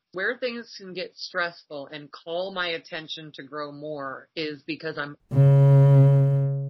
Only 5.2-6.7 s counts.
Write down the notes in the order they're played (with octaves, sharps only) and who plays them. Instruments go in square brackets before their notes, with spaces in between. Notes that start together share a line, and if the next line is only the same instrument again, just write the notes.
[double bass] C#3